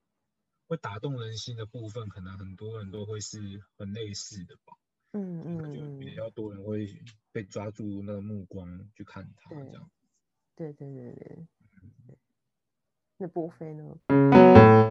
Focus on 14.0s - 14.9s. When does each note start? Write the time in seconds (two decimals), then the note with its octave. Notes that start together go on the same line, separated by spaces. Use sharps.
14.10 C#3
14.32 F#3 B3
14.55 A2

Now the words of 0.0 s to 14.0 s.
会打动人心的部分，可能很多人都会是很类似的吧。嗯嗯，就比较多人会被抓住那个目光去看他这样。对对对对，嗯、那波菲呢？